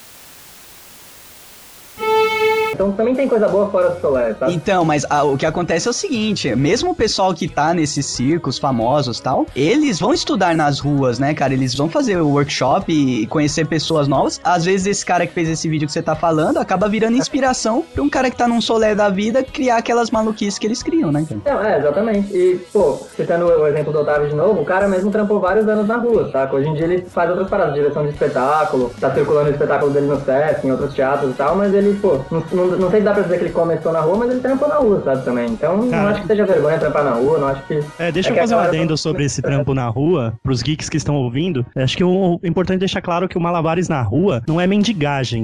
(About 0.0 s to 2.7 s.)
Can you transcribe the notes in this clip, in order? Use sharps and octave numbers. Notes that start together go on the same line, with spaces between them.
A4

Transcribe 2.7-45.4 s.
Então também tem coisa boa fora do Soleil, sabe? Então, mas ah, o que acontece é o seguinte, mesmo o pessoal que tá nesses circos famosos tal, eles vão estudar nas ruas, né, cara? Eles vão fazer o workshop e conhecer pessoas novas. Às vezes esse cara que fez esse vídeo que você tá falando acaba virando inspiração pra um cara que tá num solé da vida criar aquelas maluquices que eles criam, né, cara? Não, é, exatamente. E, pô, citando o exemplo do Otávio de novo, o cara mesmo trampou vários anos na rua, saca? Hoje em dia ele faz outras paradas, direção de espetáculo, tá circulando o espetáculo dele no SESC, em outros teatros e tal, mas ele, pô, não, não, não sei se dá pra dizer que ele começou na rua, mas ele trampou na rua, sabe, também. Então, não Cara. acho que seja vergonha trampar na rua, não acho que... É, deixa É eu fazer um adendo sobre esse trampo na rua, pros geeks que estão ouvindo. Acho que o importante é deixar claro que o Malabares na rua não é mendigagem.